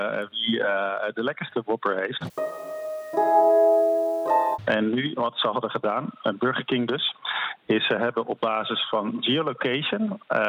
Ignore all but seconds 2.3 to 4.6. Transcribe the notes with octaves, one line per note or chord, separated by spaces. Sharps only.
D#5
E4 G#4
C5 D#5 A5